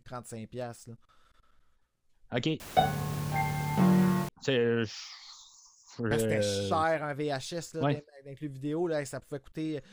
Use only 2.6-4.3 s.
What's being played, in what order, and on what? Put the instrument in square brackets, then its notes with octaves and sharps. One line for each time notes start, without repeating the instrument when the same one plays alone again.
[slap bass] D1 G1 G2 [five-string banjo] F#5
[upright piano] G5 A5 C7
[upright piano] G2 A#2 D3 [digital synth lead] F#3